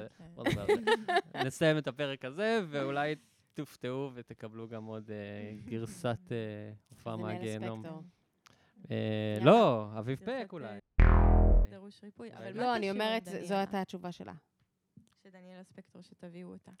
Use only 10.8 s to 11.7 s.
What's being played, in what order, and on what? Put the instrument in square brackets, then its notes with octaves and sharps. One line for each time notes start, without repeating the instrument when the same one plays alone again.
[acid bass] E1